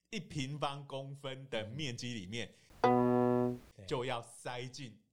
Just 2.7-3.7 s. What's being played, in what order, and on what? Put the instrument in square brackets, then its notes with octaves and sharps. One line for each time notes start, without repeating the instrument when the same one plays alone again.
[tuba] B2 [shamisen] B3